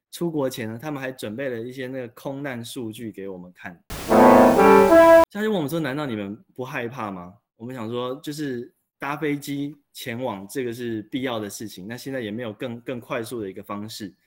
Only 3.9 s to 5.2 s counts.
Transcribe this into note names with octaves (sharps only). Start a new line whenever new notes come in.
F2 A2 D#3 F3 A3 B3
F#2 G3 C#4 G4 A4
E4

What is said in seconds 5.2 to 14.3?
他就问我们说：“难道你们不害怕吗？”我们想说，就是搭飞机前往这个是必要的事情。那现在也没有更更快速的一个方式。